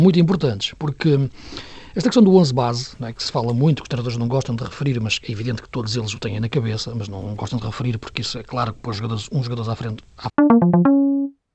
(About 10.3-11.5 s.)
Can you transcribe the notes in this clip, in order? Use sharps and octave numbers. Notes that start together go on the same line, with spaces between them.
D4
A#3
F3
F3
C#4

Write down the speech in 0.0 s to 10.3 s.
muito importantes, porque esta questão do 11 base, é, que se fala muito, que os treinadores não gostam de referir, mas é evidente que todos eles o têm na cabeça, mas não gostam de referir, porque isso é claro que pôs jogadores, uns jogadores à frente, à